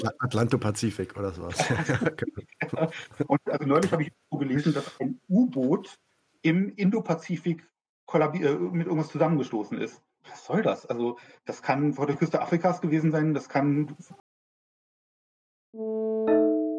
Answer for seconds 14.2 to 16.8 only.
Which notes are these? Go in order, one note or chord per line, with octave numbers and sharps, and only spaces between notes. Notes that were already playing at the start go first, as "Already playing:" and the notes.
A3
D#4 A4 E5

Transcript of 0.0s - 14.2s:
Atlantopazifik oder sowas. ja. Und also neulich habe ich gelesen, dass ein U-Boot im Indopazifik äh, mit irgendwas zusammengestoßen ist. Was soll das? Also, das kann vor der Küste Afrikas gewesen sein, das kann